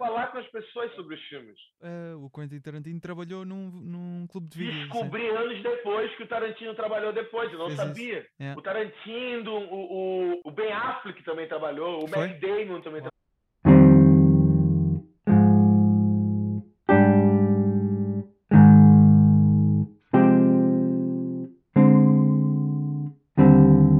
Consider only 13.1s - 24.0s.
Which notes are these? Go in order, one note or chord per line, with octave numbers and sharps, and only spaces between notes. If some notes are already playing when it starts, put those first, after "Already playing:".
F2 D#3 G3 C4
G#2 F3 G#3
G#2 G3 D4 G4
G#2 D#3 G#3
C3 F3 G#3 C4 G4
D3 G#3 C4
D#2 D3 G3 C4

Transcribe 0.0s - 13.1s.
falar com as pessoas sobre os filmes. Uh, o Quentin Tarantino trabalhou num, num clube de vídeo. Descobri sim. anos depois que o Tarantino trabalhou depois, eu não Fez sabia. É. O Tarantino, o, o, o, Ben Affleck também trabalhou, o Foi? Matt Damon também Uau.